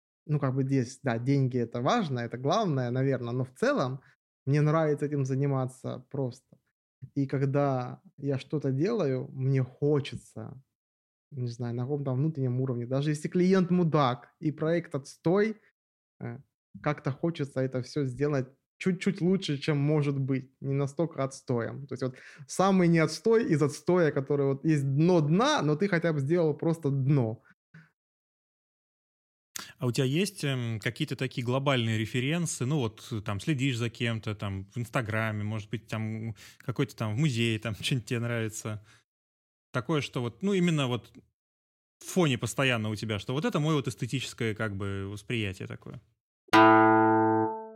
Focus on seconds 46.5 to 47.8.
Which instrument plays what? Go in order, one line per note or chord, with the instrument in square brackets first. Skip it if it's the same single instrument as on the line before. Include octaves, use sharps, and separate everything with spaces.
[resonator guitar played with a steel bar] A2